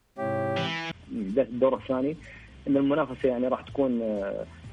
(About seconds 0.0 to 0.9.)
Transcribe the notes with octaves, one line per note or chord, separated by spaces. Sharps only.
G#2 C3 E4 G4 C#5
E3